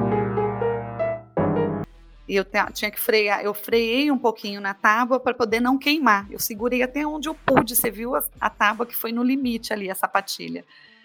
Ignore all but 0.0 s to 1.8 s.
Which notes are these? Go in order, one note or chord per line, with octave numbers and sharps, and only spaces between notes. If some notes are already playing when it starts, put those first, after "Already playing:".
Already playing: C2 A#2 G3
G#4
G#4
A#4
E5
G#1 G2 E3 G#3 C#5
A#4